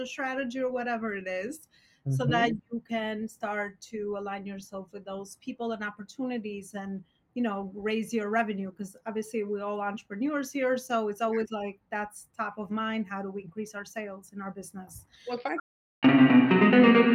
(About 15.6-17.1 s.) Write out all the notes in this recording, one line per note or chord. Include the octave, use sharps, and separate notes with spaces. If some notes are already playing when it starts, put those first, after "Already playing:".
C3
C#3
C3
B2
F#3
G#3
B3
A#3
A#3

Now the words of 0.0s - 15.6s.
or strategy or whatever it is, mm-hmm. so that you can start to align yourself with those people and opportunities and you know raise your revenue because obviously we're all entrepreneurs here so it's always like that's top of mind how do we increase our sales in our business well if i